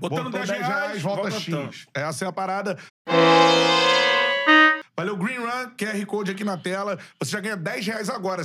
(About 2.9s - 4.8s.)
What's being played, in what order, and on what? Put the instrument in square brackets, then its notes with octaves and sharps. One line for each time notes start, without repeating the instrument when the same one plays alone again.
[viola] E3 C#4 [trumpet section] A#3 B3 C5
[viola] C#5 B5
[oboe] D#4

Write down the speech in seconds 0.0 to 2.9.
Botando Botou 10 reais, volta, volta X. tanto. Essa é a parada.